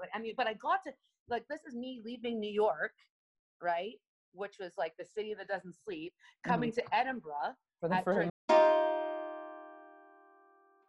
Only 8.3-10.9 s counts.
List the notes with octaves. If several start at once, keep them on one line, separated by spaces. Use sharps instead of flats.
D#4 F4 G4